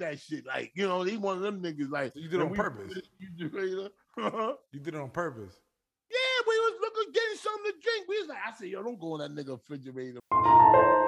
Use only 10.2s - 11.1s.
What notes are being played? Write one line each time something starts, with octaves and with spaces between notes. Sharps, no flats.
C6
A#5
A5
C5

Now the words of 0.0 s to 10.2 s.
that shit. Like you know, he one of them niggas. Like you did it on and purpose? refrigerator. yeah, You did it on purpose. Yeah, we was looking getting something to drink. We was like, I said, yo, don't go in that nigga refrigerator,